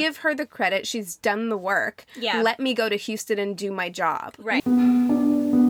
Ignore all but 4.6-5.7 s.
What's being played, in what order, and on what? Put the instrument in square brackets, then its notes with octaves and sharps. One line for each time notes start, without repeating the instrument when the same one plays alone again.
[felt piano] B3
D4
B3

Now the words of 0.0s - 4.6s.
give her the credit she's done the work Yeah. let me go to Houston and do my job Right.